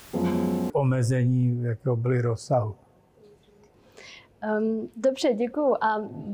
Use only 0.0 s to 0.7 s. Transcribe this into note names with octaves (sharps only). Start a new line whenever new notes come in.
F#2 F3 G#3 B3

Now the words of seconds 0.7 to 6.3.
omezení, jakého byly rozsahu. Um, dobře, děkuju. A